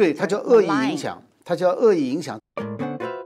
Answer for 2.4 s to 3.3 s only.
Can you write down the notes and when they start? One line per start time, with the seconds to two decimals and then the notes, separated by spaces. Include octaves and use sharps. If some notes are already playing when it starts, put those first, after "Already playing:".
2.57 A2 G#3 A#4 D5
2.79 D3 B3 C#4 C5 F#5
3.00 F4 F#4 B4 C5 E5 F5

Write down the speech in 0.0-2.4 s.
对，他叫恶意影响，他叫恶意影响。